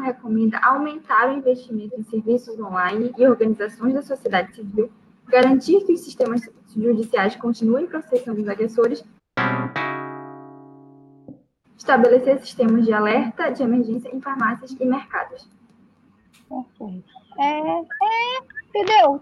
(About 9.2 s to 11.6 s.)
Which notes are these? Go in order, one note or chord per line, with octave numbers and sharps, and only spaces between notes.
B2 G3 G#3 C4 C#4 E4
C#3 D#4 E4 F#4